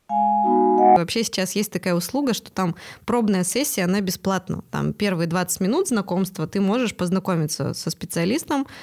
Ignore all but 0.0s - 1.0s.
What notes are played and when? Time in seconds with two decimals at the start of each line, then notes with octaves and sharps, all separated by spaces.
0.09 G#3 F5 G#5
0.44 B3 D#4 F#4
0.78 G#3 D#5 F#5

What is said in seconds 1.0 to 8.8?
Вообще сейчас есть такая услуга, что там пробная сессия, она бесплатна. Там первые 20 минут знакомства ты можешь познакомиться со специалистом.